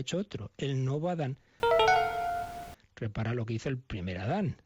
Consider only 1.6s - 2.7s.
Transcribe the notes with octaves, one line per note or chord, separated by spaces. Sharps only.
A#4
E5
A4
F#5
F5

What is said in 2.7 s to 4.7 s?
repara lo que hizo el primer Adán.